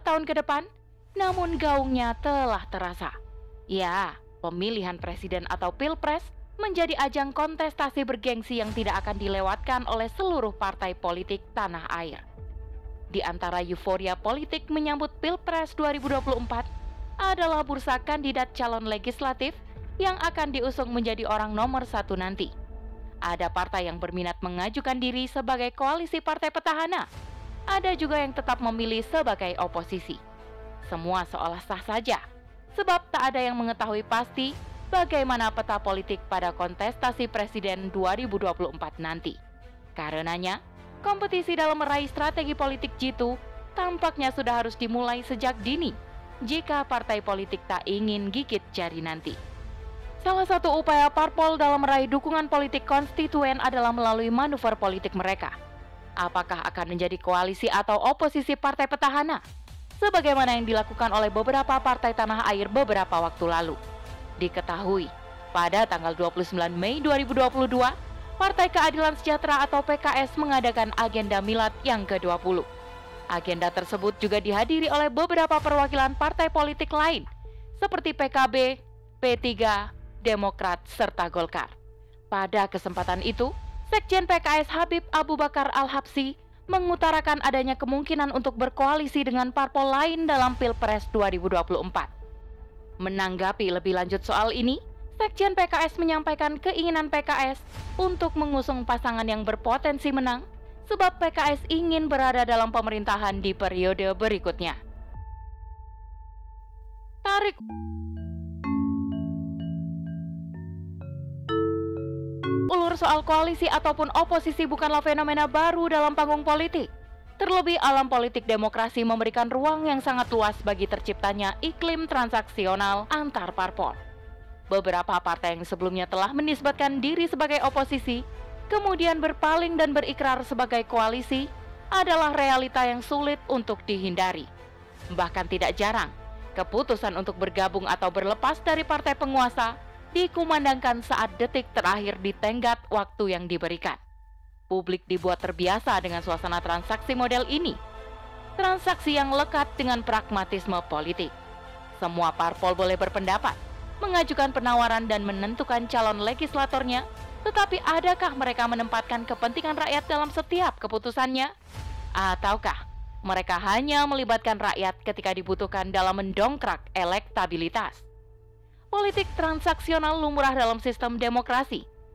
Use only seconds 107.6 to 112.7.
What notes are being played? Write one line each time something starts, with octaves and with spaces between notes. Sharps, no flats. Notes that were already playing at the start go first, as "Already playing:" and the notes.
Already playing: A3
E2
E3
F#2 A3 C#4
E3
E3
E3
F#2
C#3
F#2 E4 A4
C#3
A2 C#4 F#4